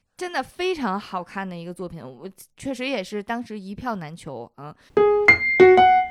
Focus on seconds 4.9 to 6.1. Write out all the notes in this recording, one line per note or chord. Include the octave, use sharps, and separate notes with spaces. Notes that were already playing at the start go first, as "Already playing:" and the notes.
G#4
C7
F#4
F#5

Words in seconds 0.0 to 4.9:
真的非常好看的一个作品，我确实也是当时一票难求啊。